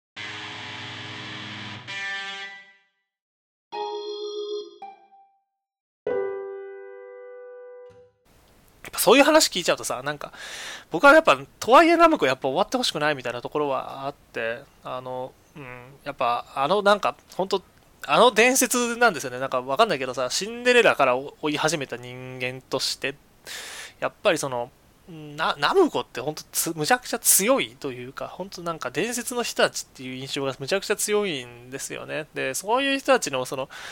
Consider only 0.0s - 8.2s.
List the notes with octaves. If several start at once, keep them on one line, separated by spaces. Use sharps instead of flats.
G#2 B2
G3
F4 G#4 D#5 G#5 A#5
G5
G4 B4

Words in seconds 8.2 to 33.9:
やっぱそういう話聞いちゃうとさ、なんか、僕はやっぱ、とはいえナムコやっぱ終わってほしくないみたいなところはあって、あの、うん、やっぱあのなんか本当あの伝説なんですよね。なんかわかんないけどさシンデレラから追い始めた人間としてやっぱりそのなナムコって本当むちゃくちゃ強いというか本当なんか伝説の人たちっていう印象がむちゃくちゃ強いんですよね。でそういう人たちのその